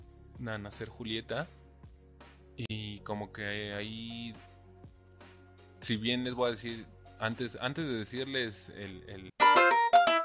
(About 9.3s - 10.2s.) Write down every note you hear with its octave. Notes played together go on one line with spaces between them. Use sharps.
D4 A#4 B5
F4 C5 E6 G6
A#4
F5 F6
E4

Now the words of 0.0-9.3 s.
a nacer Julieta y como que ahí, si bien les voy a decir antes, antes de decirles